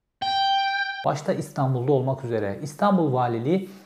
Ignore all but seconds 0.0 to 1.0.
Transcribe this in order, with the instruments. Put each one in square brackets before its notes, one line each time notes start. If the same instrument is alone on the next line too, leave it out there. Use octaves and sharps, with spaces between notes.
[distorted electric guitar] G5